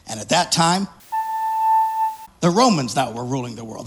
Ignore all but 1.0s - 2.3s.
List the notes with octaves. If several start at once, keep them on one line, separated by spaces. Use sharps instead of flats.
A5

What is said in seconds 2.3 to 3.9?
the Romans now were ruling the world.